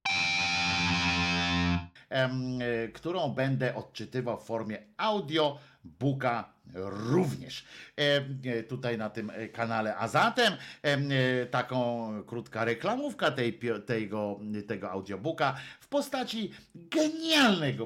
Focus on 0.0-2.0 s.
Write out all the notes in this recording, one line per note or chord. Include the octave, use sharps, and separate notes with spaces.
F2 G5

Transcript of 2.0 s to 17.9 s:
e, którą będę odczytywał w formie audio booka również e, e, tutaj na tym e, kanale. A zatem em, taką krótka reklamówka tej, tego, tego audiobooka w postaci genialnego